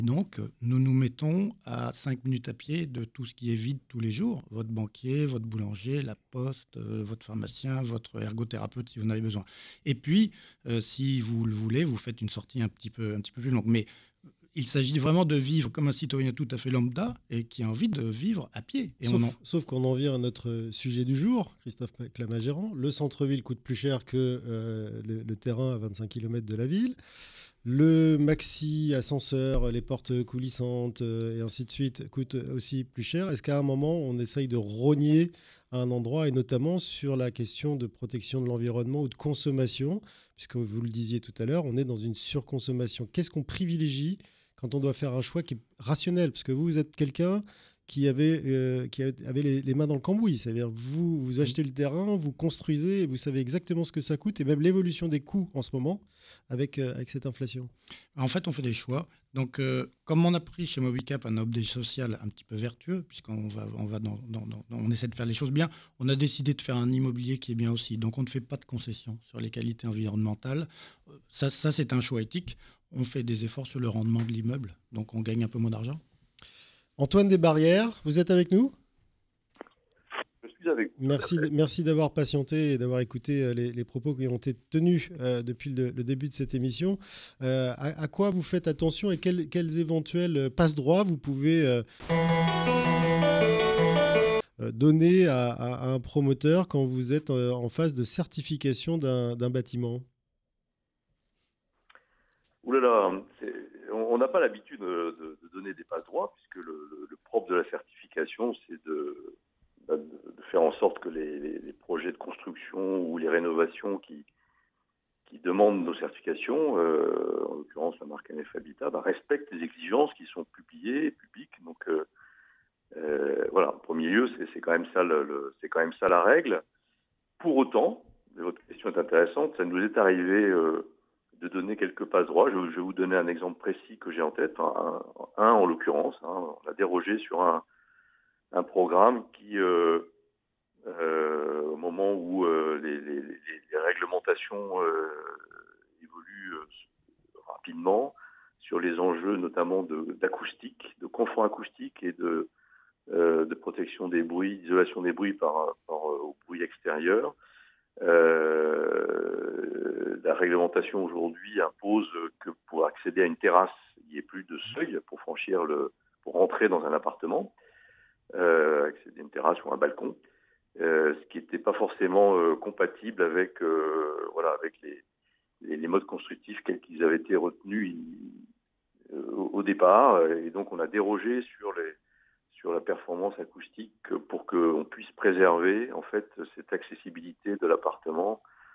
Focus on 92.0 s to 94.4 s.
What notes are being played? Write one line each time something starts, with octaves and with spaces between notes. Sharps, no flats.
E3
E3
F#4
B3
E3
E3
D4
A3
F#4
E3
D4
A3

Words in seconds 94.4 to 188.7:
donner à, un promoteur quand vous êtes en phase de certification d'un bâtiment? Ouh là là, on n'a pas l'habitude de, donner des passes droits, puisque le, propre de la certification, c'est de, bah, faire en sorte que les, projets de construction ou les rénovations qui, demandent nos certifications, euh, en l'occurrence la marque NF Habitat, bah, respectent les exigences qui sont publiées et publiques. Donc euh, euh, voilà, en premier lieu, c'est quand même ça, c'est quand même ça la règle. Pour autant, votre question est intéressante, ça nous est arrivé de donner quelques passes droits. Je, vais vous donner un exemple précis que j'ai en tête, un, en l'occurrence. Hein. on a dérogé sur un, programme qui, euh, euh, au moment où euh, les, réglementations évoluent rapidement sur les enjeux notamment d'acoustique, de, confort acoustique et de, protection des bruits, d'isolation des bruits par rapport au bruit extérieur, euh, la réglementation aujourd'hui impose que pour accéder à une terrasse, il n'y ait plus de seuil pour franchir le, pour rentrer dans un appartement, euh, accéder à une terrasse ou un balcon, euh, ce qui n'était pas forcément euh, compatible avec, euh, voilà, avec les, les, modes constructifs tels qu'ils avaient été retenus au départ. Et donc, on a dérogé sur les, sur la performance acoustique pour qu'on puisse préserver en fait cette accessibilité de l'appartement